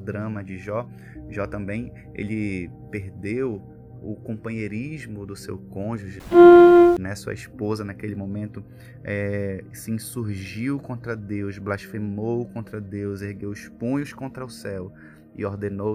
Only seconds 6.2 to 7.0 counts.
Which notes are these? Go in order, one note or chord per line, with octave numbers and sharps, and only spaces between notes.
F4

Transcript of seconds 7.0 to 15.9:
né, sua esposa naquele momento, é, se insurgiu contra Deus, blasfemou contra Deus, ergueu os punhos contra o céu e ordenou